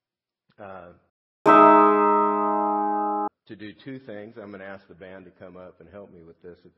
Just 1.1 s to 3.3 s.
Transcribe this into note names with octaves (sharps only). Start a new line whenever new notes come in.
G#3 D#4 E5